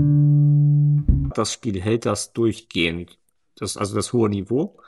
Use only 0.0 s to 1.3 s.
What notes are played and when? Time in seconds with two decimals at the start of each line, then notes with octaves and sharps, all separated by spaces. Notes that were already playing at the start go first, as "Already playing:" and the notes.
Already playing: D3
1.08 C#3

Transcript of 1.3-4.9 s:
Das Spiel hält das durchgehend. Das, also das hohe Niveau.